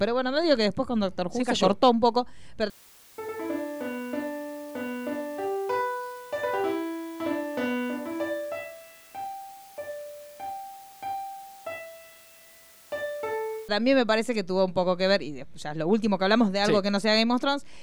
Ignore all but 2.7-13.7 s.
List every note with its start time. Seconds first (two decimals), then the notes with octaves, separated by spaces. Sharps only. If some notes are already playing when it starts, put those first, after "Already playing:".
3.18 A4
3.28 A4
3.39 E4
3.50 D4
3.81 B3
4.13 D4
4.75 B3
5.07 D4
5.38 G4
5.69 B4
6.33 D5
6.43 B4
6.53 G4
6.64 E4
7.20 E4
7.26 D4
7.57 B3
7.90 D4
8.05 E4
8.20 D5
8.52 E5
9.15 G5
9.78 D5
10.40 G5
11.03 G5
11.66 E5
12.92 D5
13.23 A4